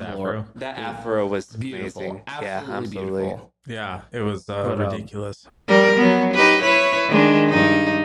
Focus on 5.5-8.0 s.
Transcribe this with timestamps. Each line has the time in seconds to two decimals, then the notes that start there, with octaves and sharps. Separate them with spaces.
5.68 G3 A#4
5.97 F#3 B3
6.34 D#4 G4 B4
6.63 E4 B4 C#5
7.09 D#3 G#3 D4
7.49 G2 D#4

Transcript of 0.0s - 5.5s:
afro. That afro was Beautiful. amazing. Absolutely, yeah, absolutely. beautiful. Yeah, it was uh, But, um, ridiculous.